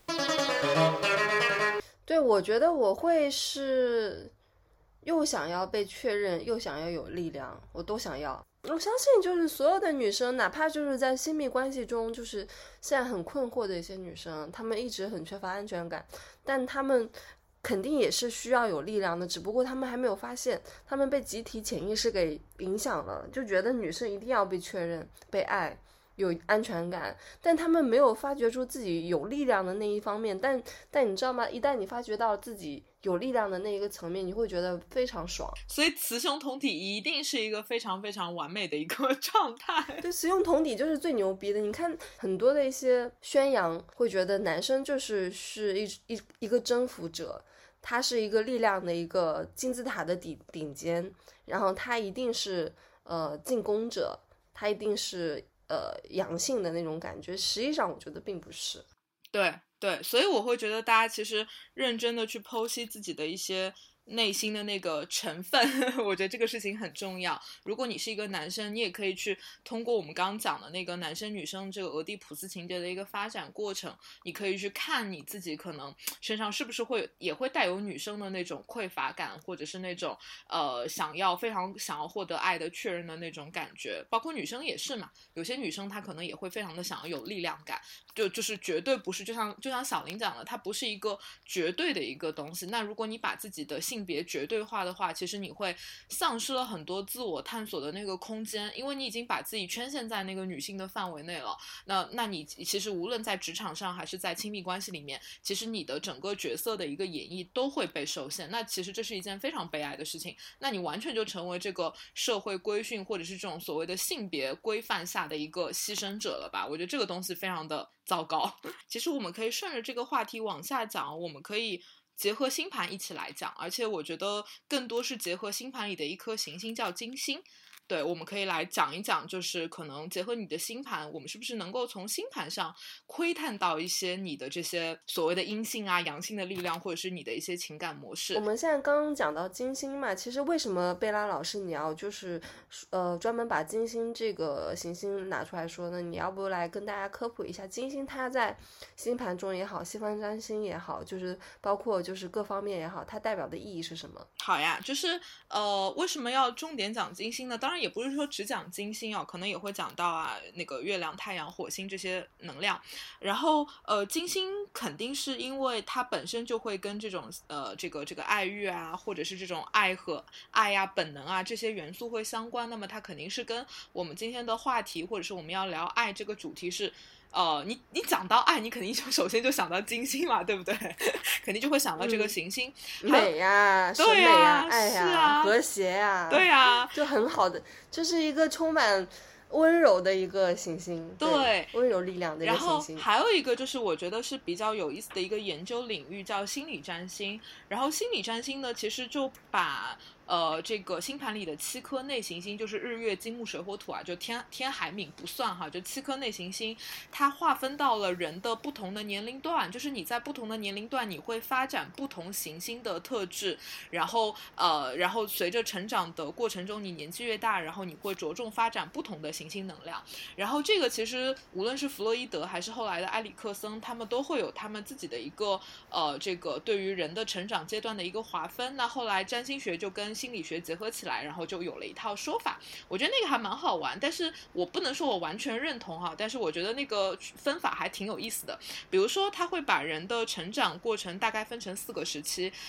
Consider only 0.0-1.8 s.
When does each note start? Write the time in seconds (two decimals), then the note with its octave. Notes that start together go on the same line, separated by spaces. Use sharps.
0.08 E4
0.18 C#4
0.28 D#4
0.38 C#4
0.48 B3
0.62 C#3
0.75 D#3
1.03 G3
1.16 G#3
1.29 G#3
1.40 A#3
1.49 G3
1.59 G#3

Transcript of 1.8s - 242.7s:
对，我觉得我会是又想要被确认，又想要有力量，我都想要。我相信，就是所有的女生，哪怕就是在亲密关系中，就是现在很困惑的一些女生，她们一直很缺乏安全感，但她们肯定也是需要有力量的，只不过她们还没有发现，她们被集体潜意识给影响了，就觉得女生一定要被确认、被爱。有安全感，但他们没有发掘出自己有力量的那一方面。但但你知道吗？一旦你发掘到自己有力量的那一个层面，你会觉得非常爽。所以雌雄同体一定是一个非常非常完美的一个 状态。对，雌雄同体就是最牛逼的。你看很多的一些宣扬，会觉得男生就是是一一一个征服者，他是一个力量的一个金字塔的顶顶尖，然后他一定是呃进攻者，他一定是。呃，阳性的那种感觉，实际上我觉得并不是。对对，所以我会觉得大家其实认真的去剖析自己的一些。内心的那个成分，我觉得这个事情很重要。如果你是一个男生，你也可以去通过我们刚刚讲的那个男生女生这个俄狄浦斯情节的一个发展过程，你可以去看你自己可能身上是不是会也会带有女生的那种匮乏感，或者是那种呃想要非常想要获得爱的确认的那种感觉。包括女生也是嘛，有些女生她可能也会非常的想要有力量感，就就是绝对不是就像就像小林讲的，它不是一个绝对的一个东西。那如果你把自己的性性别绝对化的话，其实你会丧失了很多自我探索的那个空间，因为你已经把自己圈限在那个女性的范围内了。那，那你其实无论在职场上还是在亲密关系里面，其实你的整个角色的一个演绎都会被受限。那其实这是一件非常悲哀的事情。那你完全就成为这个社会规训或者是这种所谓的性别规范下的一个牺牲者了吧？我觉得这个东西非常的糟糕。其实我们可以顺着这个话题往下讲，我们可以。结合星盘一起来讲，而且我觉得更多是结合星盘里的一颗行星叫金星。对，我们可以来讲一讲，就是可能结合你的星盘，我们是不是能够从星盘上窥探到一些你的这些所谓的阴性啊、阳性的力量，或者是你的一些情感模式。我们现在刚刚讲到金星嘛，其实为什么贝拉老师你要就是呃专门把金星这个行星拿出来说呢？你要不来跟大家科普一下金星它在星盘中也好，西方占星也好，就是包括就是各方面也好，它代表的意义是什么？好呀，就是呃为什么要重点讲金星呢？当然。也不是说只讲金星哦，可能也会讲到啊那个月亮、太阳、火星这些能量。然后呃，金星肯定是因为它本身就会跟这种呃这个这个爱欲啊，或者是这种爱和爱呀、本能啊这些元素会相关。那么它肯定是跟我们今天的话题，或者是我们要聊爱这个主题是。呃，你你讲到爱，你肯定就首先就想到金星嘛，对不对？肯定就会想到这个行星美呀，对呀，爱呀，和谐呀，对呀，就很好的，就是一个充满温柔的一个行星，对，温柔力量的一个行星。还有一个就是我觉得是比较有意思的一个研究领域，叫心理占星。然后心理占星呢，其实就把。呃，这个星盘里的七颗内行星就是日月金木水火土啊，就天天海冥不算哈，就七颗内行星，它划分到了人的不同的年龄段，就是你在不同的年龄段，你会发展不同行星的特质，然后呃，然后随着成长的过程中，你年纪越大，然后你会着重发展不同的行星能量，然后这个其实无论是弗洛伊德还是后来的埃里克森，他们都会有他们自己的一个呃，这个对于人的成长阶段的一个划分。那后来占星学就跟心理学结合起来，然后就有了一套说法。我觉得那个还蛮好玩，但是我不能说我完全认同哈，但是我觉得那个分法还挺有意思的。比如说，他会把人的成长过程大概分成四个时期：